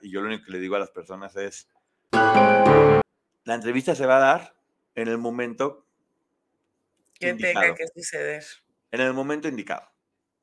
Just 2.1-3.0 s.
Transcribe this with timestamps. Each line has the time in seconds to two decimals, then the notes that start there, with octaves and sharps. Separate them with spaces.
2.13 A2 G4 C#5 B5 F#6
2.35 G#3 C4 G5 D7
2.66 D2 A2 D3 G4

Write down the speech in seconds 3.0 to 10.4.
la entrevista se va a dar en el momento que tenga que suceder. En el momento indicado.